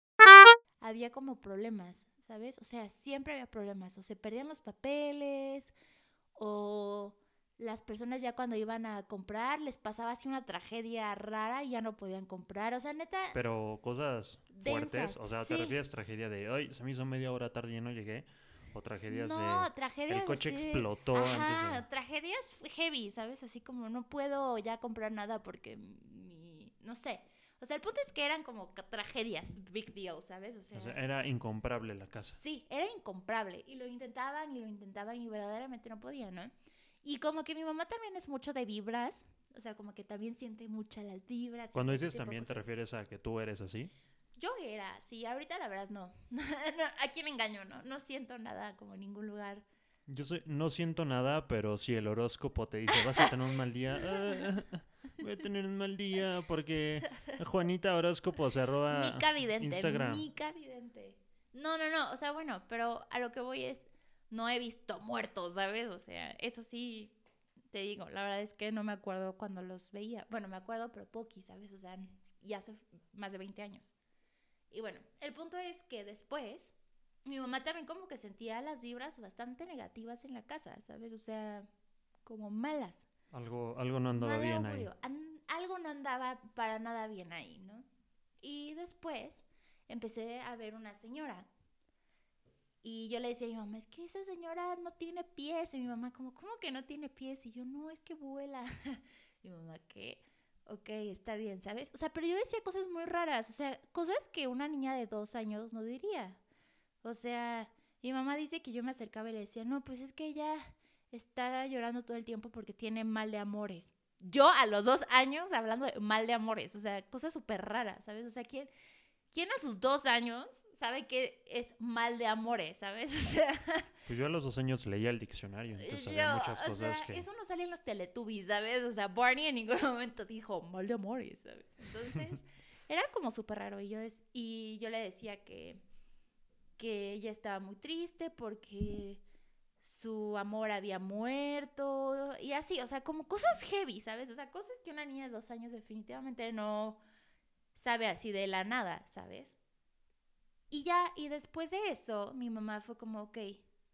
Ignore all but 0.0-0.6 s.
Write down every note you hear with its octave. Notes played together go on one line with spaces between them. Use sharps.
A4
G4
A#4